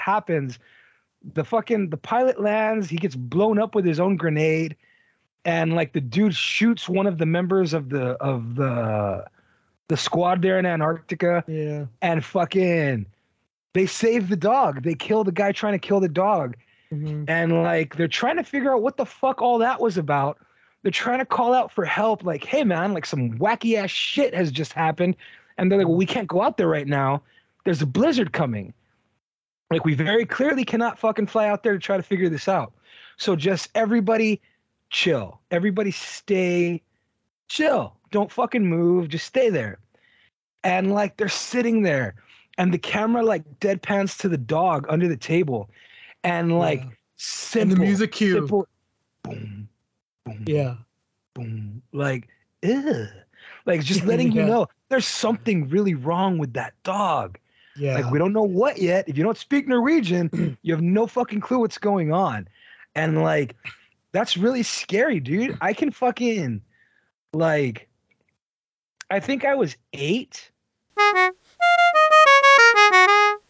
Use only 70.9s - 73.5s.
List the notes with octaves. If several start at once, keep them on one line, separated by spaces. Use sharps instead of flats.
G#4
F#4
F5
F5
D#5
D#5
C#5
C#5
A#4
G#4
F#4
G#4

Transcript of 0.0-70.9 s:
happens, the fucking the pilot lands. He gets blown up with his own grenade and like the dude shoots one of the members of the of the the squad there in Antarctica. Yeah. And fucking they save the dog. They kill the guy trying to kill the dog. Mm-hmm. And like they're trying to figure out what the fuck all that was about. They're trying to call out for help, like, hey man, like some wacky ass shit has just happened. And they're like, well, we can't go out there right now. There's a blizzard coming. Like we very clearly cannot fucking fly out there to try to figure this out. So just everybody chill. Everybody stay chill. Don't fucking move. Just stay there. And like they're sitting there and the camera like deadpans to the dog under the table and like yeah. simple and the music cue simple, boom boom yeah boom like ugh. like just letting yeah. you know there's something really wrong with that dog yeah like we don't know what yet if you don't speak norwegian you have no fucking clue what's going on and like that's really scary, dude. I can fucking like I think I was 8